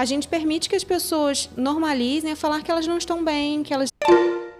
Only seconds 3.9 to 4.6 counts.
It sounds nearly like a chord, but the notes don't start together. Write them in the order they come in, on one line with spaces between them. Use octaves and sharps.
D5 A5 F4 A#4